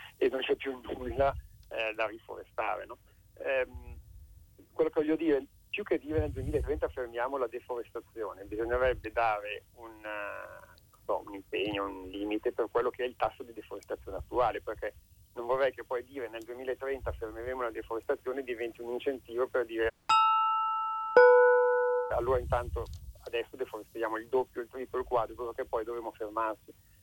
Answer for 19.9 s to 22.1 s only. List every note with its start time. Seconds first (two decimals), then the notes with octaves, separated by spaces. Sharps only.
20.09 A5 E6 F7
21.17 B4 A5